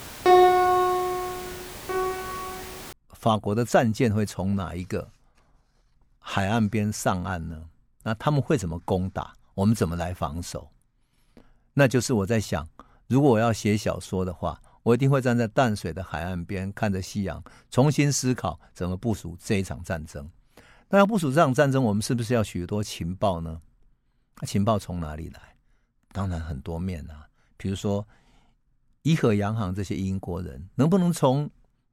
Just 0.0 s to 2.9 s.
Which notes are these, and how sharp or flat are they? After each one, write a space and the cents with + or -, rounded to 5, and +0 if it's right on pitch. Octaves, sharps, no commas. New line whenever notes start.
F#4 -30
F#4 +10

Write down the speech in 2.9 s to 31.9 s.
法国的战舰会从哪一个海岸边上岸呢？那他们会怎么攻打？我们怎么来防守？那就是我在想，如果我要写小说的话，我一定会站在淡水的海岸边，看着夕阳，重新思考怎么部署这一场战争。那要部署这场战争，我们是不是要许多情报呢？情报从哪里来？当然很多面啊，比如说怡和洋行这些英国人，能不能从